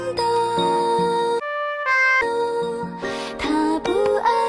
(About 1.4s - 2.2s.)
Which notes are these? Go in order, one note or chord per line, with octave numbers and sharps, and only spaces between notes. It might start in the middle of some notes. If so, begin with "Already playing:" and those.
Already playing: D5
C5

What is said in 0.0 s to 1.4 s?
动。